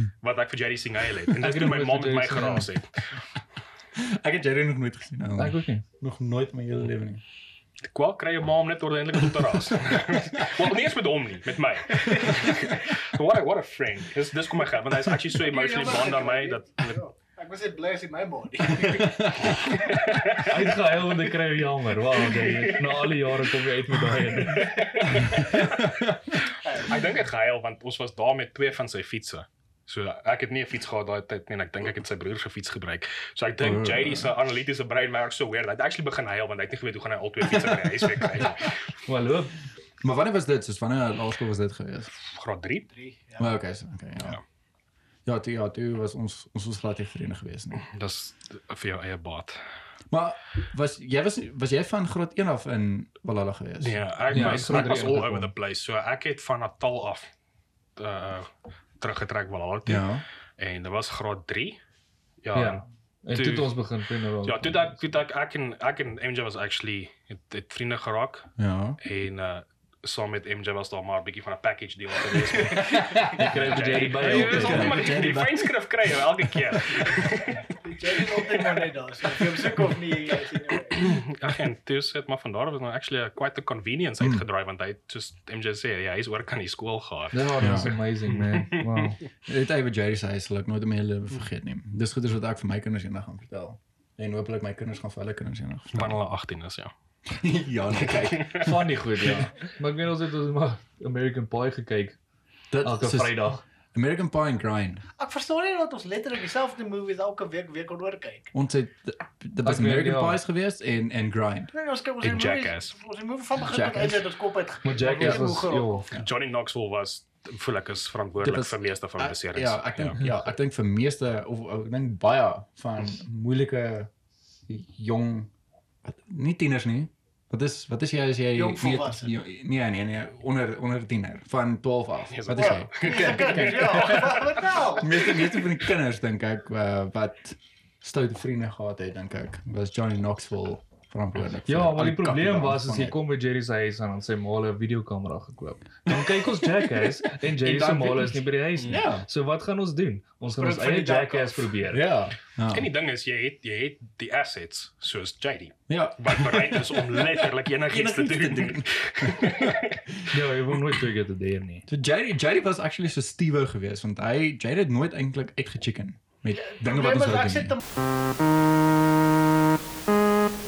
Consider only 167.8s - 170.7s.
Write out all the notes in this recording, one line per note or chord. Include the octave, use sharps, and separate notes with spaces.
C3
D#3
G#3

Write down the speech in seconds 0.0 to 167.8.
wat ek vir JD sien huil het. En dis het toe my ma met my geraas het. Ek het Jerry nog nooit gesien. Nou. Ek ook nie. nog nooit in my hele lewe nie. Kwal kry 'n ma om net ordentlik op te raas. Wel nie eens met hom nie, met my. what a what a friend. Dis dis kom my gaan, want hy's actually so emotionally bond aan my dat Ja, Ek was net bly as hy my body. Hy het gehuil want hy kry jou jammer. Wow, jy na al die jare kom jy uit met daai een. ek dink hy het gehuil want ons was daar met twee van sy fietsse. So ek het nie 'n fiets gehad daai tyd nie en ek dink ek het sy broer se fiets gebruik. So ek dink Oh. JD se analitiese brein werk so weird. Hy het actually begin huil want hy het nie geweet hoe gaan hy al twee fietsse by die huis weer kry nie. Maar loop. Maar wanneer was dit? Soos wanneer laerskool was dit gewees? Graad 3. 3. Ja. Maar okay, so, okay, ja. Ja. Ja, toe ja, toe was ons ons was glad nie vriende gewees nie. Dis vir jou eie baat. Maar was jy was was jy van graad 1 af in Valhalla gewees? Nee, ek Ja, was ek was all over the place. So ek het van Natal af uh teruggetrek wel al toe. Ja. En dit was graad 3. Ja. Ja. en toe- toe het ons begin funeral. Ja, toe dat toe dat ek en ek en MJ was actually het, het vriende geraak Ja. en uh saam met MJ was daar maar 'n bietjie van 'n package deal gewees. Ek kry vir JD by Jy is altyd maar die, die vriendskrif kry jy elke keer. Die Jerry is altyd maar net daar. So jy hom soek of nie, jy sien nie. Ag en dis het maar van daar af was nou actually quite a convenience uitgedraai want hy het just MJ sê ja, hy's oor kan die skool gehad. Ja, that's amazing man. Wow. Dit het by Jerry se huis sal ek nooit hele lewe vergeet nie. Dis goeders wat ek vir my kinders eendag gaan vertel. En hopelik my kinders gaan vir hulle kinders eendag vertel. Wanneer hulle 18 is, ja. ja, nee, kyk. Van die goed, ja. Maar ek weet ons het ons maar American Pie gekyk Dit elke Vrydag. American Pie and Grind. Ek verstaan nie dat ons letterlik dieselfde movies elke week weer kon oorkyk. Ons het dit was American ja. Pies geweest en en Grind. Nee, ons kyk ons En movies- Jackass. Ons die movie van begin tot einde ons kop uit. Maar Jackass was joh. Johnny Knoxville was voel ek is verantwoordelik vir meeste van die series. Ja, ek dink ja, ek dink vir meeste of of ek dink baie van moeilike jong wat nie tieners nie. Wat is wat is jy as jy Jong volwasse. nee nee nee, nee onder onder tiener van 12 af. Yes, Wat is jy? Ja, wat nou? Meeste meeste van die kinders dink ek uh, wat stoute vriende gehad het dink ek was Johnny Knoxville verantwoordelik. Ja, al maar die probleem was as jy kom by Jerry se huis en dan sy ma 'n videokamera gekoop. Dan kyk ons Jackass en Jerry se dan ma weet is nie by die huis nie. Ja. So wat gaan ons doen? Ons gaan ons eie Jackass probeer. Ja. Ja. En die ding is jy het jy het die assets soos JD Ja. wat bereid is om letterlik enigiets te doen. Ja, jy wil nooit twee keer te doen nie. So Jerry Jerry was actually so Steve geweest want hy Jerry het nooit eintlik uitgechicken met dinge wat Probleem ons is wou ek sit te doen.